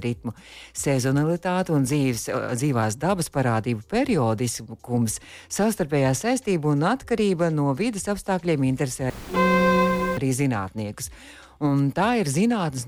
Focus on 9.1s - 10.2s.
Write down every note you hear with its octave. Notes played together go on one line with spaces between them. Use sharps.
F#3 C5